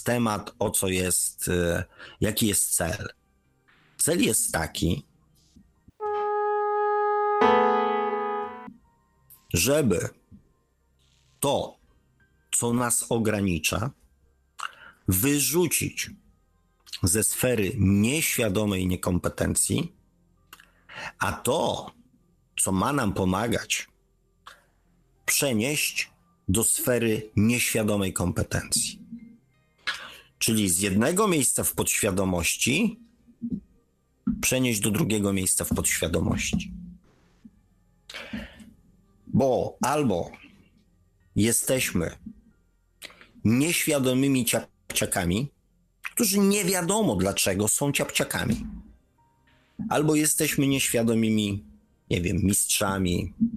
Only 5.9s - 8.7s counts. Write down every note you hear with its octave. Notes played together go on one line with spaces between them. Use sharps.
G#4
A3 B3
G#4